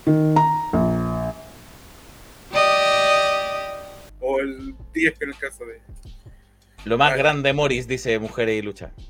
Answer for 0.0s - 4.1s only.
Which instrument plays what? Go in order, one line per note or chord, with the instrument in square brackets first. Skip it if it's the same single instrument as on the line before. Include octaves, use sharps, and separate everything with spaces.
[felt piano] D#3
A#5
A#1
[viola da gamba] G4 D5 D#5